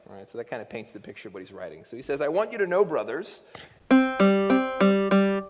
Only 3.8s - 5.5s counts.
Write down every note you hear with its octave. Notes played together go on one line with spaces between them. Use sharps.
C4
G3
C4
G3
G3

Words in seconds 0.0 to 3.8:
All right, so that kind of paints the picture of what he's writing. So he says, I want you to know, brothers,